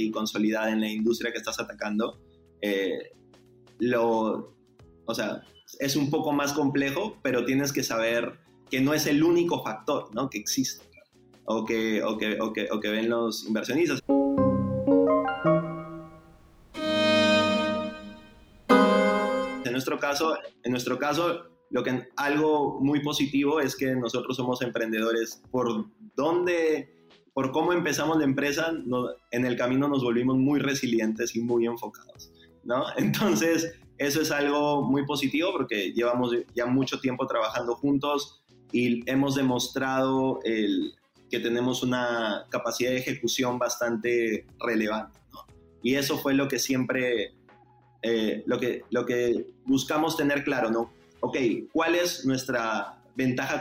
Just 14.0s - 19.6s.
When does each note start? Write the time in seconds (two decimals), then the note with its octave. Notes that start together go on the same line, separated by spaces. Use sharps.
14.09 C#4 G#4
14.38 B1 G2 C3 G3 C4 C5
14.87 C#4 A#4
15.07 D#5 C6
15.25 G5 F6
15.45 E3 D#5 C#6
16.80 G#2 A#3 D#4
18.70 G3 G#3 C4 G#4 B4 C5 D#6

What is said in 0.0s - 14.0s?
y consolidada en la industria que estás atacando, eh, lo, o sea, es un poco más complejo, pero tienes que saber que no es el único factor ¿no? que existe o que, o que, o que, o que ven los inversionistas.